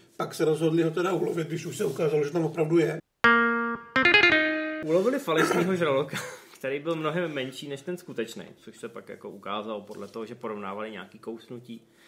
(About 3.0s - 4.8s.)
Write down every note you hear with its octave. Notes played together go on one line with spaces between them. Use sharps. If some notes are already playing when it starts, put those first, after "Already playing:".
A#3
C4
F4
G#4
F4
D#4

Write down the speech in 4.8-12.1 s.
Ulovili falešného žraloka, který byl mnohem menší než ten skutečný, což se pak jako ukázalo podle toho, že porovnávali nějaký kousnutí